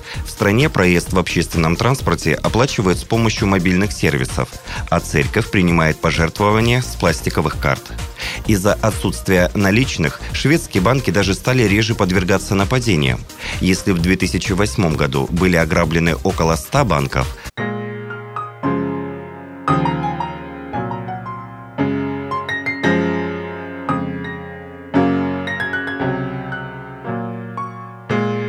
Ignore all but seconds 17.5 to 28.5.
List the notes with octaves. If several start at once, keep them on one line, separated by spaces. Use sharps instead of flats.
A#2 G#3 A#6
F6
D#6
F#2 C#3 F3 G#3 C6
D#2 C#3 F3 D#6
A#5
G#5
A#5
C2 A#2 F#3 G#5
A#5
F#5
C6
F#2 C#3 G#3
C6
A#6
C7
F#2 F3 G#3 A#6
F2 C#3 G#3 D#6
A#6
F#2 C#3 F#3 A#3
A#6
G#6
F#6
G#6
C#2 C3 F#3
F#6
A#2 F#3 A#3
C#6
A#2 G#3